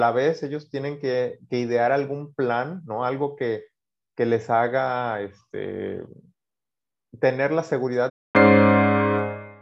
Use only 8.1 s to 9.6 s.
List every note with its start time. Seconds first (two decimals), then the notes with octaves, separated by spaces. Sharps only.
8.35 G#2 C#4 C5 D5 C7